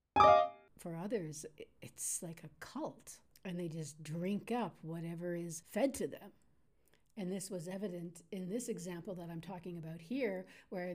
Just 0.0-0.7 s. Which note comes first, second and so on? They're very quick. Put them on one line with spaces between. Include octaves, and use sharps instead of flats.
G#5 D6 D#5 F5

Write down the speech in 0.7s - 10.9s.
for others, it's like a cult and they just drink up whatever is fed to them. And this was evident in this example that I'm talking about here, where